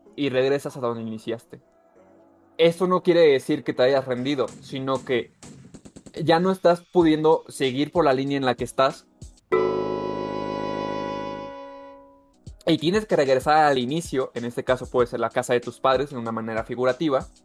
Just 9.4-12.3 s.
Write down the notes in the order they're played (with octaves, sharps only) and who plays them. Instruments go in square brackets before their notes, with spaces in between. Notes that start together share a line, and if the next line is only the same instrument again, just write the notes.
[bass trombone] G#1 [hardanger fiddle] C#4 B4 [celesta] F#4 A4 E6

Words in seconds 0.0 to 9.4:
y regresas a donde iniciaste. Eso no quiere decir que te hayas rendido, sino que ya no estás pudiendo seguir por la línea en la que estás